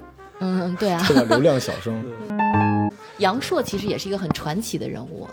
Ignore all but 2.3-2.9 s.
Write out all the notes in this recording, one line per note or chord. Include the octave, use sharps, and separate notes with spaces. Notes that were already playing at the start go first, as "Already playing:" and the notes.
Already playing: G#3
A5
G#2 A5
G#5